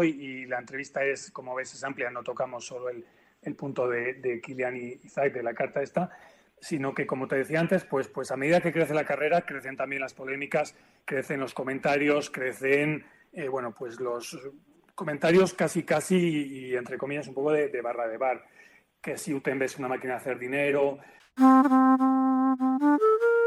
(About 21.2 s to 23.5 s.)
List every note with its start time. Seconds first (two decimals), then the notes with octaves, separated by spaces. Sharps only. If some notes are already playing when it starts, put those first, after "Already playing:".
21.39 C4
21.63 D4
21.69 C4
21.99 C4
22.59 C4
22.80 D4
23.00 A4
23.20 A#4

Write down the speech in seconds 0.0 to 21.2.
y, la entrevista es, como ves, es amplia, no tocamos solo el, el punto de, de Kilian y Zayt de la carta esta, sino que, como te decía antes, pues, pues a medida que crece la carrera, crecen también las polémicas, crecen los comentarios, crecen, eh, bueno, pues los comentarios casi, casi, y, entre comillas, un poco de, de, barra de bar. Que si UTMB es una máquina de hacer dinero,